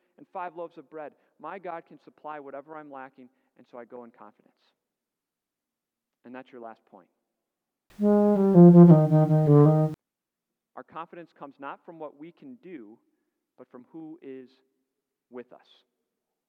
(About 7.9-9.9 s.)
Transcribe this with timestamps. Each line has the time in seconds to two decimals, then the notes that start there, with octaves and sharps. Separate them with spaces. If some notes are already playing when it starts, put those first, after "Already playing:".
8.00 G#3
8.36 G3
8.55 F3
8.73 F3
8.87 F3
8.91 D#3
9.09 D#3
9.28 D#3
9.47 D3
9.65 D#3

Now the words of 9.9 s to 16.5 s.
Our confidence comes not from what we can do, but from who is with us.